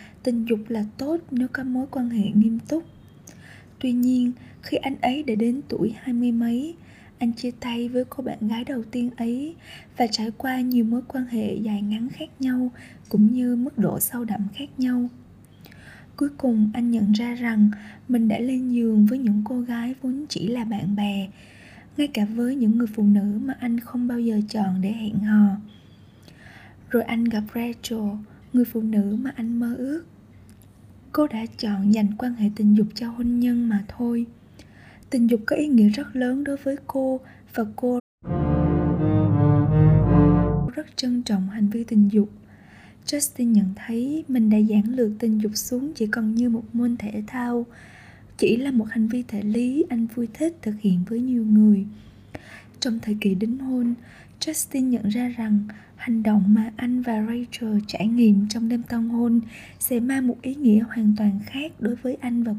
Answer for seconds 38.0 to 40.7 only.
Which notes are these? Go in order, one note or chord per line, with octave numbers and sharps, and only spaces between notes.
F1 D#2 D3 F3
A#1 G#2 D#3
D3
A#1 G#2 D#3
D3 F3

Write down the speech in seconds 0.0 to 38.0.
tình dục là tốt nếu có mối quan hệ nghiêm túc. Tuy nhiên, khi anh ấy đã đến tuổi hai mươi mấy, anh chia tay với cô bạn gái đầu tiên ấy và trải qua nhiều mối quan hệ dài ngắn khác nhau cũng như mức độ sâu đậm khác nhau. Cuối cùng anh nhận ra rằng mình đã lên giường với những cô gái vốn chỉ là bạn bè, ngay cả với những người phụ nữ mà anh không bao giờ chọn để hẹn hò rồi anh gặp Rachel, người phụ nữ mà anh mơ ước. Cô đã chọn dành quan hệ tình dục cho hôn nhân mà thôi. Tình dục có ý nghĩa rất lớn đối với cô và cô